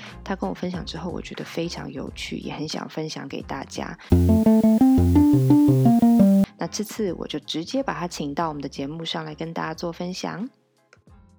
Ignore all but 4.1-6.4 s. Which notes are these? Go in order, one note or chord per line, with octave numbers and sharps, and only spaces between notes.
F2
A3
A3
A3
C4
F2
D4
C3
D4
C3
A#3
A#3
G3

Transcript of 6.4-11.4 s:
那这次我就直接把他请到我们的节目上来跟大家做分享。